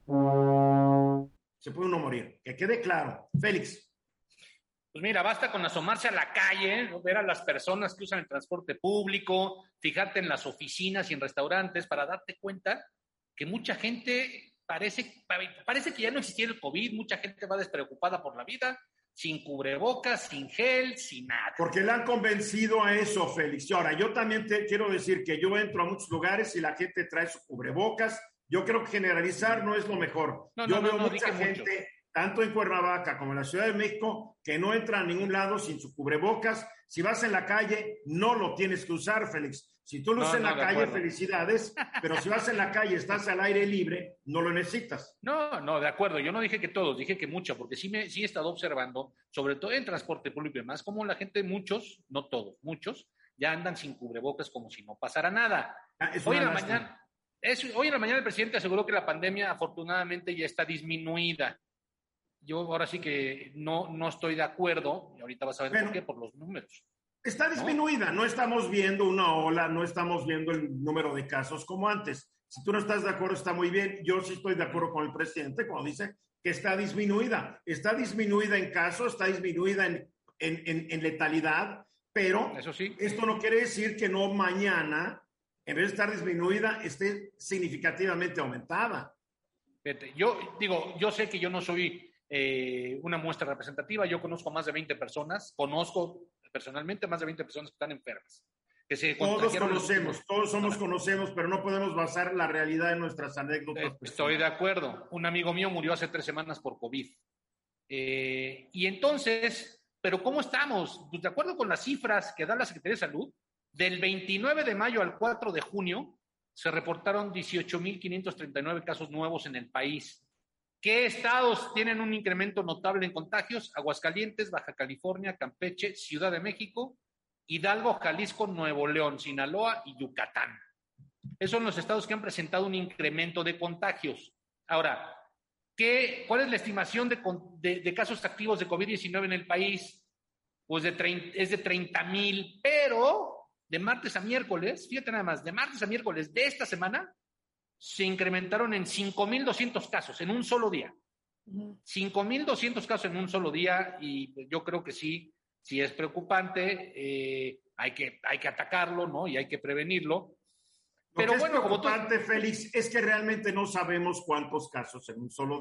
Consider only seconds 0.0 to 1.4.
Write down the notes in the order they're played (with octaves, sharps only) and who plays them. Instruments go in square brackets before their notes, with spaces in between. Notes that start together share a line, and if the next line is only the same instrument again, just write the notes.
[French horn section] C#3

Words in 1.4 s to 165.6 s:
se puede uno morir. Que quede claro. Félix. Pues mira, basta con asomarse a la calle, ver a las personas que usan el transporte público, fijarte en las oficinas y en restaurantes para darte cuenta que mucha gente parece, parece que ya no existiera el COVID, mucha gente va despreocupada por la vida, sin cubrebocas, sin gel, sin nada. Porque le han convencido a eso, Félix. Ahora, yo también te quiero decir que yo entro a muchos lugares y la gente trae su cubrebocas. Yo creo que generalizar no es lo mejor. yo veo mucha gente tanto en Cuernavaca como en la Ciudad de México, que no entra a ningún lado sin su cubrebocas. Si vas en la calle, no lo tienes que usar, Félix. Si tú lo usas en la calle, felicidades, pero si vas en la calle, estás al aire libre, no lo necesitas. No, no, de acuerdo. Yo no dije que todos, dije que mucho, porque sí, me, sí he estado observando, sobre todo en transporte público y demás, como la gente, muchos, no todos, muchos, ya andan sin cubrebocas como si no pasara nada. Ah, hoy, en la mañana, hoy en la mañana el presidente aseguró que la pandemia afortunadamente ya está disminuida yo ahora sí que no, no estoy de acuerdo, y ahorita vas a ver por qué, por los números. Está disminuida, ¿no? estamos viendo una ola, no estamos viendo el número de casos como antes. Si tú no estás de acuerdo, está muy bien. Yo sí estoy de acuerdo con el presidente cuando dice que está disminuida. Está disminuida en casos, está disminuida en, en, en, letalidad, pero Eso sí. esto no quiere decir que no mañana, en vez de estar disminuida, esté significativamente aumentada. Yo digo, yo sé que yo no soy eh, una muestra representativa. Yo conozco más de 20 personas, conozco personalmente más de 20 personas que están enfermas. Que se todos conocemos, todos somos conocemos, pero no podemos basar la realidad en nuestras anécdotas. Eh, estoy de acuerdo. Un amigo mío murió hace tres semanas por COVID. Eh, y entonces, ¿pero cómo estamos? Pues de acuerdo con las cifras que da la Secretaría de Salud, del 29 de mayo al 4 de junio se reportaron 18.539 casos nuevos en el país. ¿Qué estados tienen un incremento notable en contagios? Aguascalientes, Baja California, Campeche, Ciudad de México, Hidalgo, Jalisco, Nuevo León, Sinaloa y Yucatán. Esos son los estados que han presentado un incremento de contagios. Ahora, ¿qué, ¿cuál es la estimación de, casos activos de COVID-19 en el país? Pues de es de 30 mil, pero de martes a miércoles, fíjate nada más, de martes a miércoles de esta semana, se incrementaron en 5.200 casos en un solo día. 5.200 casos en un solo día y yo creo que sí, sí es preocupante, eh, hay, que, hay que atacarlo, ¿no? Y hay que prevenirlo. Pero bueno, es preocupante, Félix, es que realmente no sabemos cuántos casos en un solo